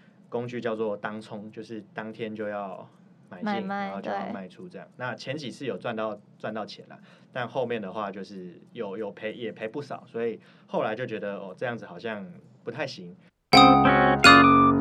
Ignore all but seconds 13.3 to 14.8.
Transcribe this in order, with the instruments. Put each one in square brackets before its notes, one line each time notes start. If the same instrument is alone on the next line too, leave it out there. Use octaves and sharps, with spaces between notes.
[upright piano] C#2 [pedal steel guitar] C4 [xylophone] F#5 G5 D#6
[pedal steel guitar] C4 C#4 F#4
[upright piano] F#1 [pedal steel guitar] F4 D5 F5 [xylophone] D#6 F#6 D#7
[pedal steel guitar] D6